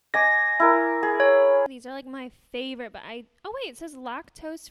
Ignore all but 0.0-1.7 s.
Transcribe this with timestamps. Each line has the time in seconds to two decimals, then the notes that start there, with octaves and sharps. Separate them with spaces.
0.14 D#5 G#5 D6 A#6
0.60 E4 A#4
1.03 G#4
1.20 C#5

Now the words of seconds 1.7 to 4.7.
These are like my favorite, but I oh wait, it says lactose